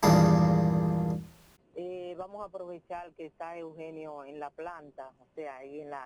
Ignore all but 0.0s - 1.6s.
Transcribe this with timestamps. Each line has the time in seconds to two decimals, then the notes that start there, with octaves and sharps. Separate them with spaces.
0.03 E2 G2 A#2 D#3 G#3 D4